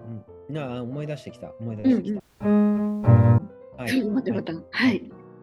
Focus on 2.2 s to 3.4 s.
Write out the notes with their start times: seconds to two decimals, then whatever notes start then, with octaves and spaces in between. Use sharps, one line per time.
2.41 G#3
3.03 G2 A#2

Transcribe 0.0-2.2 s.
うんうんうんなあ思い出してきた、思い出してきた。